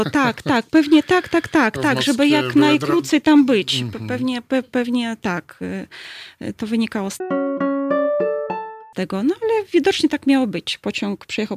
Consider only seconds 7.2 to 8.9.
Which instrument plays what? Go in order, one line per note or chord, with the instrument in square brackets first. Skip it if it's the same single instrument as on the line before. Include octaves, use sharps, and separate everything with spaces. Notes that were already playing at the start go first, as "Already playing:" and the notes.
Already playing: [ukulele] F#4
C#4
C#4
D5
A4
A5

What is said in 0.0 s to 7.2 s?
to, tak, tak, pewnie tak, tak, tak, tak, żeby jak najkrócej tam być. Mhm. Pewnie, pe- pewnie tak, y, to wynikało z